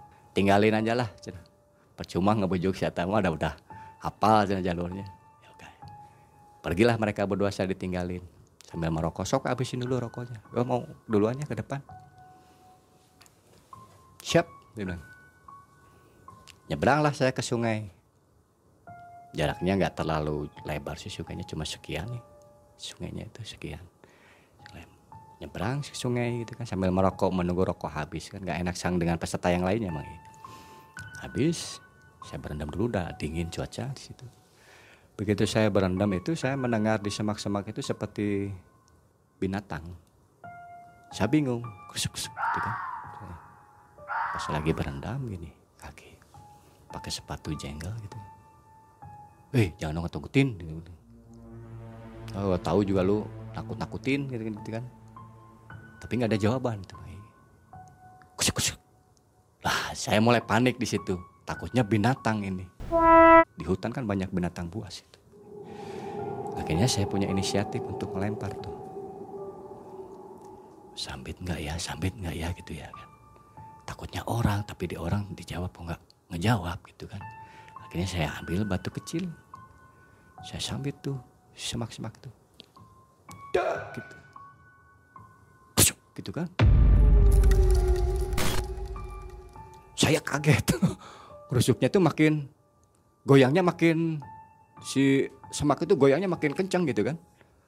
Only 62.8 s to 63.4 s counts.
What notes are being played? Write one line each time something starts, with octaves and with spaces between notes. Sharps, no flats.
E4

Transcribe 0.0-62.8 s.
Tinggalin aja lah. Percuma ngebujuk saya tahu ada udah hafal jalurnya. Ya, okay. Pergilah mereka berdua saya ditinggalin sambil merokok. Sok habisin dulu rokoknya. Gue mau duluannya ke depan. Siap, dia bilang. Nyebranglah saya ke sungai. Jaraknya nggak terlalu lebar sih sungainya cuma sekian nih sungainya itu sekian nyebrang ke sungai gitu kan sambil merokok menunggu rokok habis kan nggak enak sang dengan peserta yang lainnya emang habis Saya berendam dulu udah dingin cuaca di situ. Begitu saya berendam itu saya mendengar di semak-semak itu seperti binatang. Saya bingung, kusuk-kusuk gitu kan. Pas lagi berendam gini, kaki pakai sepatu jengkel gitu. Eh, jangan dong takutin gitu. Oh, tahu juga lu takut-takutin gitu, gitu kan. Tapi nggak ada jawaban tuh. Kusuk-kusuk. Lah, saya mulai panik di situ. Takutnya binatang ini.